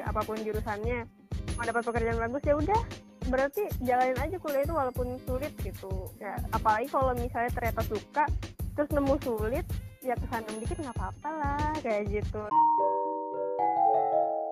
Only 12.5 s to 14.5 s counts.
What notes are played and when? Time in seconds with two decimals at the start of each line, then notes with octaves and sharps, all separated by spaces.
12.51 D#4 A#5 C6
12.78 G4 B4 D5
13.05 D#4
13.32 G4 B4 D5
13.59 E4 F#5 G#5
13.76 F5 G5
13.85 A4 C#5
13.94 E5 F#5
14.12 E4 D#5 F5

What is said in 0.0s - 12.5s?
Apa pun jurusannya mau dapat pekerjaan bagus ya udah. Berarti jalanin aja kuliah itu walaupun sulit gitu. Ya apalagi kalau misalnya ternyata suka terus nemu sulit ya kesandung dikit nggak apa-apa lah kayak gitu.